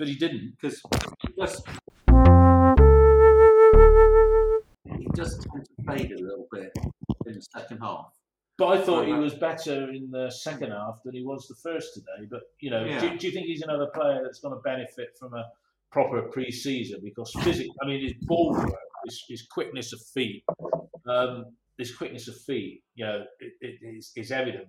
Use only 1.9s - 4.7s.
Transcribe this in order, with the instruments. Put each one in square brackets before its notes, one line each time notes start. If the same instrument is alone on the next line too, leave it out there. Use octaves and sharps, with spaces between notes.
[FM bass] A#1 [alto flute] C4
[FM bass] F2
[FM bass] C#2 [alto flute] A4
[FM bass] D1